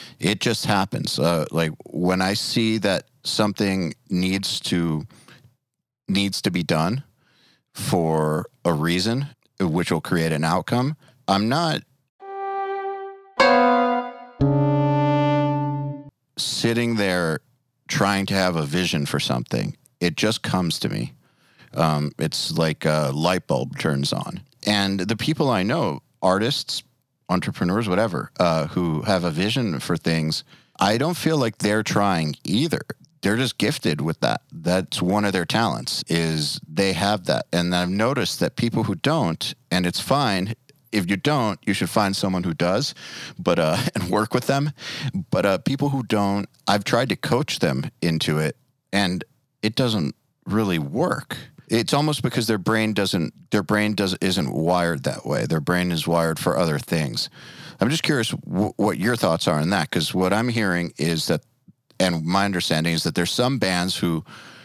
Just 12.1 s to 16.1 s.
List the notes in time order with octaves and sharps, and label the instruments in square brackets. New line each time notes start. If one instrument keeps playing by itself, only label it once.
[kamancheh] G4
[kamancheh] B3 F5 [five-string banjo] C4 C5 C#5
[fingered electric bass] C#3 [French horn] D4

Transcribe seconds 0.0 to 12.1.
It just happens. Uh, like when I see that something needs to needs to be done for a reason, which will create an outcome. I'm not